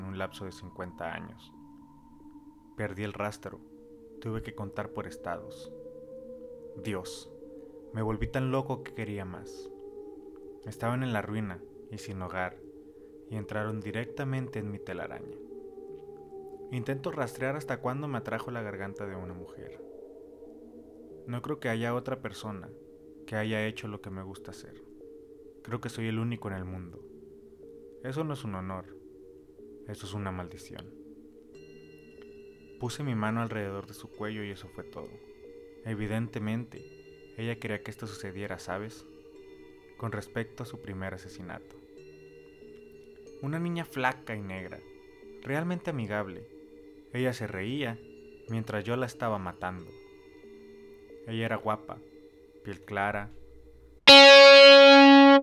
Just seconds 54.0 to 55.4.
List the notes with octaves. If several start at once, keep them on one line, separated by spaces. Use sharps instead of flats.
C#4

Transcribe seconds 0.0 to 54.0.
un lapso de 50 años. Perdí el rastro, tuve que contar por estados. Dios, me volví tan loco que quería más. Estaban en la ruina y sin hogar, y entraron directamente en mi telaraña. Intento rastrear hasta cuándo me atrajo la garganta de una mujer. No creo que haya otra persona que haya hecho lo que me gusta hacer. Creo que soy el único en el mundo. Eso no es un honor, eso es una maldición. Puse mi mano alrededor de su cuello y eso fue todo. Evidentemente, ella quería que esto sucediera, ¿sabes? Con respecto a su primer asesinato. Una niña flaca y negra, realmente amigable, ella se reía mientras yo la estaba matando. Ella era guapa, piel clara,